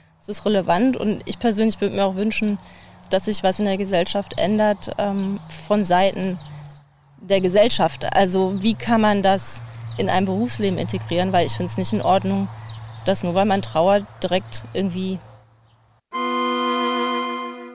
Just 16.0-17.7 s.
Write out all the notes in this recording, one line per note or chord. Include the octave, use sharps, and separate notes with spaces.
B3 F4 C6